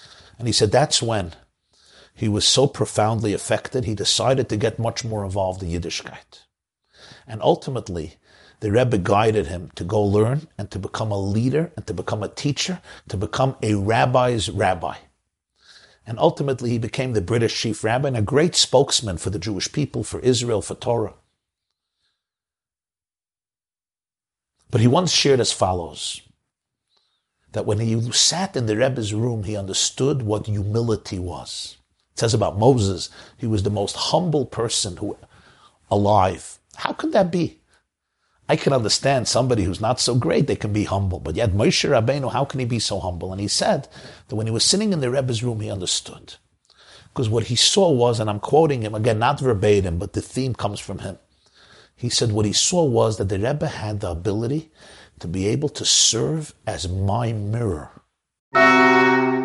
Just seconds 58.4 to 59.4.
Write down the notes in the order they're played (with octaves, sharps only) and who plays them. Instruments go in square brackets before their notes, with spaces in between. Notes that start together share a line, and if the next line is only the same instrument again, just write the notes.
[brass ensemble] C3 [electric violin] F#4 [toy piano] E5 E6 [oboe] A#5